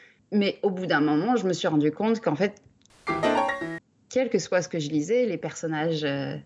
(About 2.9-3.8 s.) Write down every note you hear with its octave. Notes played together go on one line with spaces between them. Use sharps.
G#1 E3 G4 D6 C7
A#3 C4 D4 E4 A4 D#5
C#5 G5 A5 A#5
C#5 A#6
E3